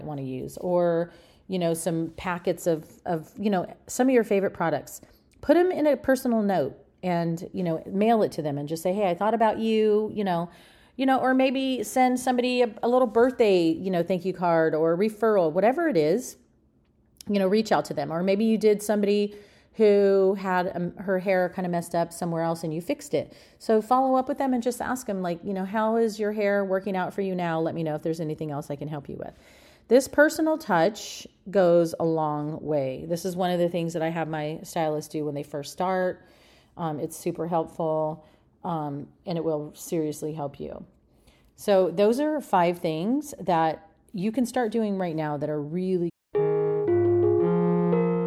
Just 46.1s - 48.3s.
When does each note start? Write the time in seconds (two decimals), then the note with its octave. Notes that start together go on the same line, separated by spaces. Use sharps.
46.35 D#3 G#4
46.88 G#2 F4
47.05 F4
47.23 G#4
47.40 F3 G#4
47.93 A#4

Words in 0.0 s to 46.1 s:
want to use or, you know, some packets of, of, you know, some of your favorite products. Put them in a personal note and, you know, mail it to them and just say, hey, I thought about you, you know, you know, or maybe send somebody a, a little birthday, you know, thank you card or referral, whatever it is you know, reach out to them. Or maybe you did somebody who had um, her hair kind of messed up somewhere else and you fixed it. So follow up with them and just ask them, like, you know, how is your hair working out for you now? Let me know if there's anything else I can help you with. This personal touch goes a long way. This is one of the things that I have my stylist do when they first start. Um, it's super helpful um, and it will seriously help you. So, those are five things that you can start doing right now that are really